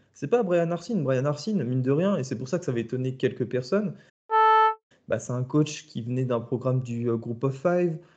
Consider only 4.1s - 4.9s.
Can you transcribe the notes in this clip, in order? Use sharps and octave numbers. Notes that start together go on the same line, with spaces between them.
A4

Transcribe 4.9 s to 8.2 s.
bah, c'est un coach qui venait d'un programme du euh, Group of Five